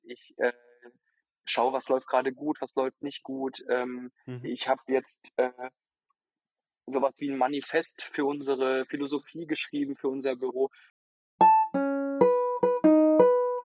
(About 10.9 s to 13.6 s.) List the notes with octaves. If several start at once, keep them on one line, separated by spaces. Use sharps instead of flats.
A5
C#4
B4
B4
D#4
B4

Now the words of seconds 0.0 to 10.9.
Ich äh, schaue, was läuft gerade gut, was läuft nicht gut. Ähm, mhm. Ich habe jetzt äh, sowas wie ein Manifest für unsere Philosophie geschrieben, für unser Büro.